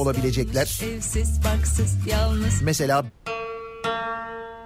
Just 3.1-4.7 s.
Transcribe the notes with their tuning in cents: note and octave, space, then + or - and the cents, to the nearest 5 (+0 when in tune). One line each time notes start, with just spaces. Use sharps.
A#3 -45
A#3 -35